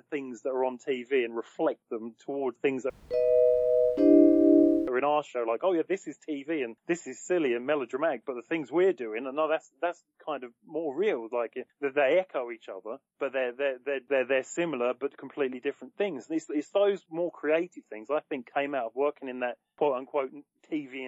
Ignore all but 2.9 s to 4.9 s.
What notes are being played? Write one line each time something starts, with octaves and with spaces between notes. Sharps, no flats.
B4 D#5
D4 E4 G4 C5 D#5